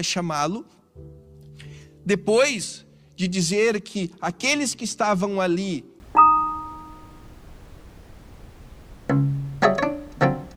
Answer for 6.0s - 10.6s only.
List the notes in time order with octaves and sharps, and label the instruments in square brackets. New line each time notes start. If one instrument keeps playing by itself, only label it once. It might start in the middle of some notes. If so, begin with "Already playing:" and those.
[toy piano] D#4 A#5 D#6
[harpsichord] C#2
F#3 G3 G#4 C#5 D#5 E5
D4 C#5
D3 F3 F#3 C4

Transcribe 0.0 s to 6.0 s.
chamá-lo, depois de dizer que aqueles que estavam ali